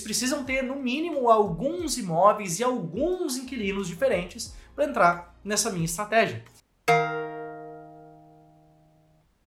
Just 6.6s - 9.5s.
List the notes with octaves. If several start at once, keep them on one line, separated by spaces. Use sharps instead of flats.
D#3 A#4 F5